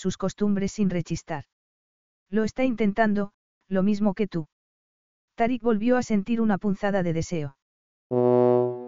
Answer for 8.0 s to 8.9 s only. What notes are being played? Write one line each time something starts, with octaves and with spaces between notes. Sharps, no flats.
B2